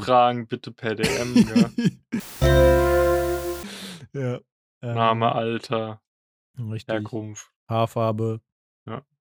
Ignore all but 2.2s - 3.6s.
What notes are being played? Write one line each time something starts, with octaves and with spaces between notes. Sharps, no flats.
C#2 C4 E4 F4 C5